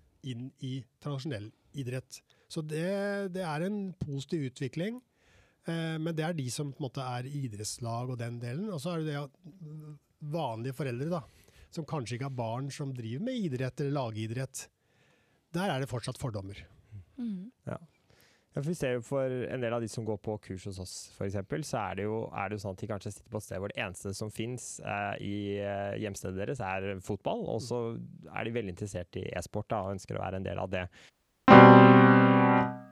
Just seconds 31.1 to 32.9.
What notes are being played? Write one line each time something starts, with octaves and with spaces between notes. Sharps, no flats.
B2 G3 C4